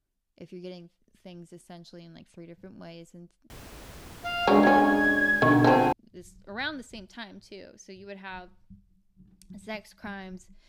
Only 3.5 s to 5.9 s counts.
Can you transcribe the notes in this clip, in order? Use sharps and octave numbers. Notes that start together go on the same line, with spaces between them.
F5
C#3 F#3 G#3 D4 D#5
F#3 C#4 G#6
B2 D3 D#3
F3 C4 F#5 G#5 A5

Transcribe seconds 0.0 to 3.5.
If you're getting things essentially in like three different ways and